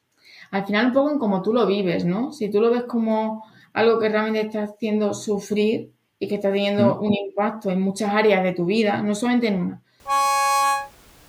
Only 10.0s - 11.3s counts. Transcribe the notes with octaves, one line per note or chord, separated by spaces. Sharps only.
C#5 G#5